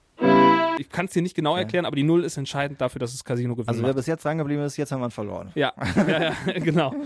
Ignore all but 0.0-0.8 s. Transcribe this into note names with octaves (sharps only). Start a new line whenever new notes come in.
C#3 G3 B3 E4